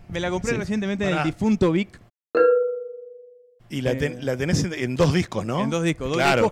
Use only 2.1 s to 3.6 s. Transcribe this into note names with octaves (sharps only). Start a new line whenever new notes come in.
A#4 B4